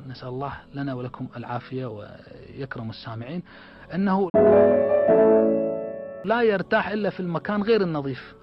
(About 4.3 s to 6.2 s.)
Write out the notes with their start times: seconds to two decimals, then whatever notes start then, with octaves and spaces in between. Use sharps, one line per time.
4.34 G#2 G#3 B3 F#4 E5
4.52 D5
4.71 C#5
4.89 D5
5.08 E3 A3 C#4 E4 A4 E5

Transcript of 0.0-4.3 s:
نسأل الله لنا ولكم العافية ويكرم السامعين. أنه